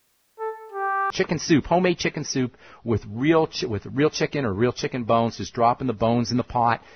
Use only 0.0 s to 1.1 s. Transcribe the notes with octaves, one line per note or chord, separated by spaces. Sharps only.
A4
G4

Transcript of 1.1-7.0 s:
chicken soup, homemade chicken soup with real chi- with real chicken or real chicken bones. Just dropping the bones in the pot